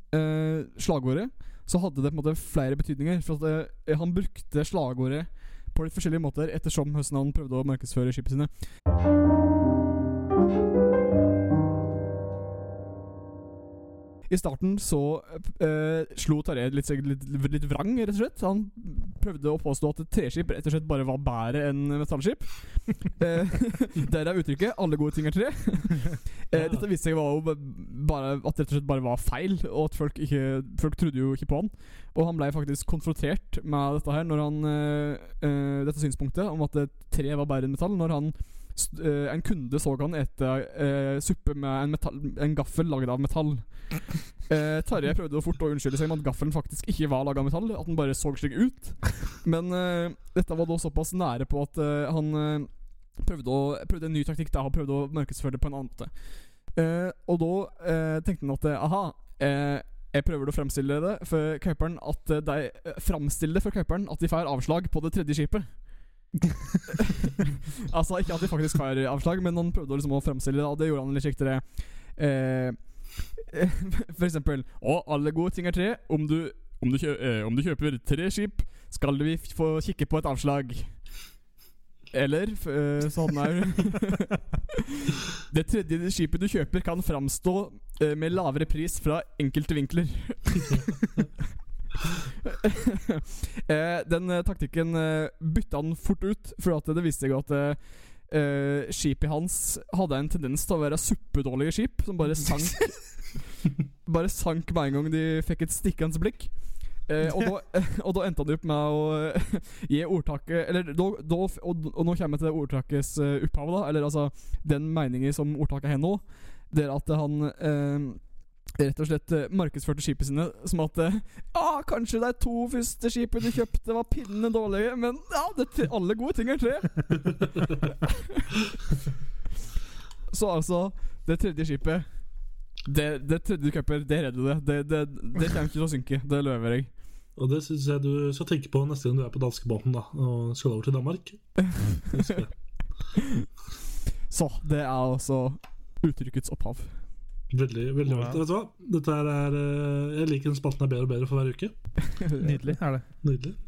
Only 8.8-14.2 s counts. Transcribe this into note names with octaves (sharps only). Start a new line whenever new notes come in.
F2 C4
D4
F2 D#4
D#4
C3
C3
G4
G3 F4
G#4
G3 B4
C5
G2 D#5
D#3